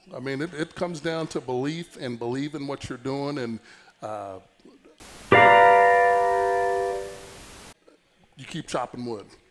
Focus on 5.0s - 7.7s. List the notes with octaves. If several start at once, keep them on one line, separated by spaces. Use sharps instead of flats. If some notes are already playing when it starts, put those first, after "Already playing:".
G4 B4 D5 F5 A#5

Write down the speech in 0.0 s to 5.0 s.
I mean, it, it comes down to belief and believe in what you're doing, and uh,